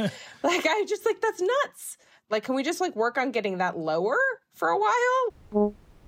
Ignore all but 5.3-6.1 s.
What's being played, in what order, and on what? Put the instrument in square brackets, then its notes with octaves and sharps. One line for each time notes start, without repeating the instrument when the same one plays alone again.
[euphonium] G#3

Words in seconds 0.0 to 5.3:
like I just like that's nuts. Like can we just like work on getting that lower for a while?